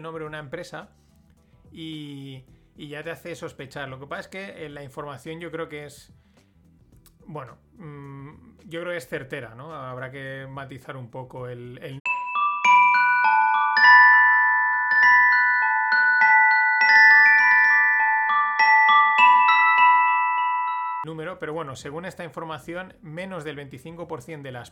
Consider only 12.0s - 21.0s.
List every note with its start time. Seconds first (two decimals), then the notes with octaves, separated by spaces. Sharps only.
12.05 B5 E7
12.35 D6
12.65 B5 D7
12.94 F#6
13.24 A5
13.54 D6
13.77 A6
13.84 B5 B6
14.13 E6
14.43 A5
14.73 F#6
14.91 A6
15.03 B5 B6
15.32 F#6
15.62 A5
15.92 F#6
16.21 A5 B6
16.51 F#6
16.81 A5 B6
16.89 A6
16.96 B6
17.11 D6 A6
17.26 D7
17.39 B5 B6
17.51 A6
17.64 B6
17.70 D6
18.00 A5
18.29 D6
18.59 A5 B6
18.89 D6
19.18 B5 E7
19.48 E6 B6
19.78 B5 E7
20.08 D6
20.38 B5
20.68 E6